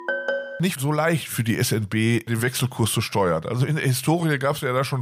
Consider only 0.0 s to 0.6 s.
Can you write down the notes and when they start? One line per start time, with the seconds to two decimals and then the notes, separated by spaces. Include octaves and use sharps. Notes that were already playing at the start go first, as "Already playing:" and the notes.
Already playing: F4
0.08 C#5
0.28 C#5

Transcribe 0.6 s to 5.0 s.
nicht so leicht für die SNB, den Wechselkurs zu steuern. Also in der Historie gab es ja da schon